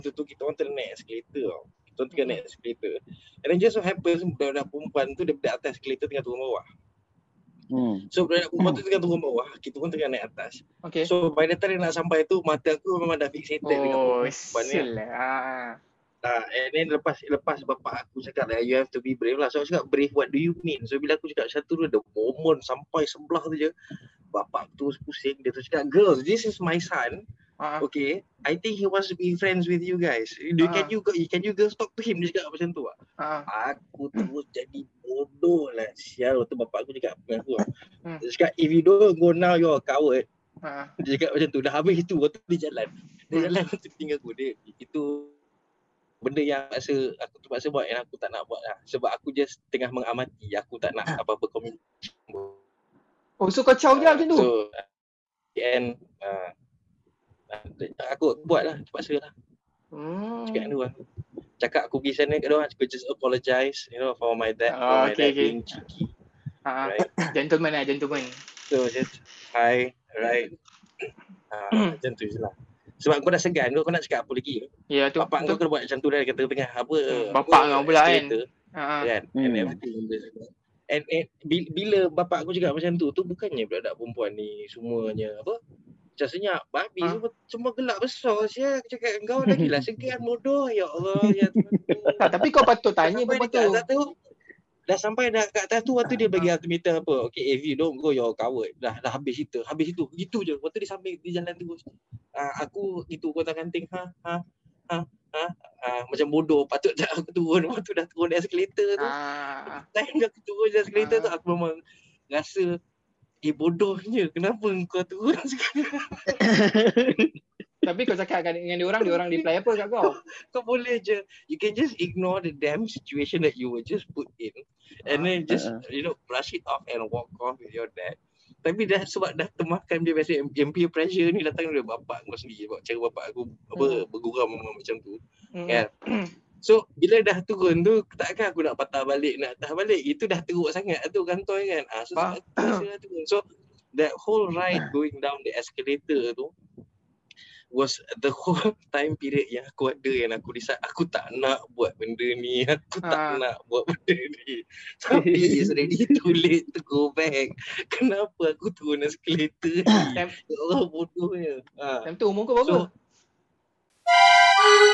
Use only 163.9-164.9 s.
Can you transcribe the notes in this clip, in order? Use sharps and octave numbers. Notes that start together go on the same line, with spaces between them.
F5 G5 B5
G#4 D6 F#6 B6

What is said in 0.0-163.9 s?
tu tu kita orang tengah naik escalator tau. Kita orang tengah naik escalator. And then just so happens budak-budak perempuan tu daripada atas escalator tengah turun bawah. Hmm. So budak perempuan tu tengah turun bawah, kita pun tengah naik atas. Okay. So by the time nak sampai tu mata aku memang dah fixated oh, dengan perempuan ni. Oh, Uh, and then lepas lepas bapak aku cakap lah, you have to be brave lah. So aku cakap, brave what do you mean? So bila aku cakap satu tu, the moment sampai sebelah tu je, bapak tu pusing, dia tu cakap, girls, this is my son. Uh-huh. Okay, I think he wants to be friends with you guys. Uh-huh. Can you can you girls talk to him? Dia cakap macam tu lah. Uh-huh. Aku terus jadi bodoh lah. Sial, waktu bapak aku cakap dengan aku. Hmm. Dia cakap, if you don't go now, you're a coward. Uh-huh. Dia cakap macam tu. Dah habis itu, waktu dia jalan. Dia hmm. jalan, tu tinggal aku. Dia, itu benda yang rasa aku terpaksa buat yang aku tak nak buat lah. Sebab aku just tengah mengamati, aku tak nak apa-apa communication. Oh, so kau caw je macam tu? So, and uh, aku buat lah, terpaksa lah. Hmm. Cakap tu lah. Cakap aku pergi sana kat diorang, aku just apologize, you know, for my dad, oh, for my okay, dad okay. being cheeky. Uh, right? gentleman lah, gentleman. So, just, hi, right. Uh, macam tu je lah. Sebab kau dah segan kau, kau nak cakap apa lagi? Ya tu Bapak kau kena buat macam tu dah kata tengah apa hmm, Bapak kau pula kan? Ha. Kan? Hmm. And everything And, and bila bapak aku cakap macam tu, tu bukannya budak perempuan ni semuanya apa? Macam senyap, babi ha? semua, semua gelap besar saya cakap kau lagi lah segan bodoh ya Allah ya tak, tapi kau patut tanya apa tu dah sampai dah kat atas tu waktu dia bagi ultimatum apa okay you don't go you're coward. Dah dah habis itu habis itu gitu je. Waktu dia sampai di jalan terus. Uh, aku itu kota kanting ha ha ha ha uh, macam bodoh patut tak aku turun? Waktu dah turun escalator tu. Ah. time aku turun escalator ah. tu aku memang rasa eh bodohnya kenapa kau turun sekarang Tapi kau cakap dengan dia orang, dia orang reply apa kat kau? kau boleh je. You can just ignore the damn situation that you were just put in. And then just, uh, you know, brush it off and walk off with your dad. Tapi dah sebab dah termakan dia biasa yang peer pressure ni datang dari bapak kau sendiri. Sebab cara bapak aku apa, hmm. berguram macam tu. Hmm. Kan? So bila dah turun tu takkan aku nak patah balik nak patah balik itu dah teruk sangat tu kantoi kan. Ah so, so that whole ride going down the escalator tu was the whole time period yang aku ada yang aku decide aku tak nak buat benda ni aku ha. tak ah. nak buat benda ni tapi it's ready too late to go back kenapa aku turun escalator ni time, Allah bodohnya ha. time tu umur kau berapa? So,